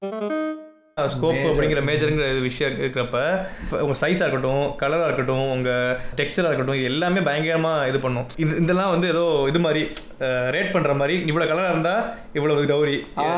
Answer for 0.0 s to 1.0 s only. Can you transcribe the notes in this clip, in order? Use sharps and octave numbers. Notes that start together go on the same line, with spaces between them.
G3
A3
G#3
D#4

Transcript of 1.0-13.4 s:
ஸ்கோப் அப்படிங்கிற மேஜருங்கிற விஷயம் இருக்கிறப்ப இப்ப உங்க சைஸா இருக்கட்டும் கலரா இருக்கட்டும் உங்க டெக்ஸ்டரா இருக்கட்டும் இது எல்லாமே பயங்கரமா இது பண்ணும். இது இதெல்லாம் வந்து ஏதோ இது மாதிரி ரேட் பண்ற மாதிரி இவ்வளவு கலரா இருந்தா இவ்வளவு கௌரி